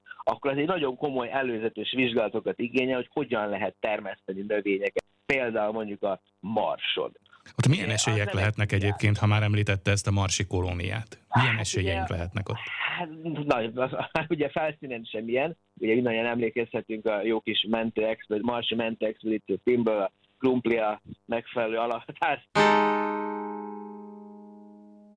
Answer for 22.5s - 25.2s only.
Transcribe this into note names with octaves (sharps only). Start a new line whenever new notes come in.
G#3 D#4 G4 A4